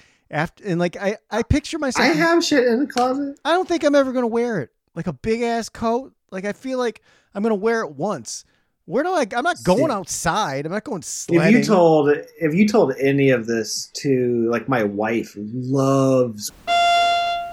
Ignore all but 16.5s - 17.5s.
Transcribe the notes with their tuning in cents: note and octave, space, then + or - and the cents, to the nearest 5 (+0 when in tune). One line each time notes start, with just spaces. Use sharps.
F5 -15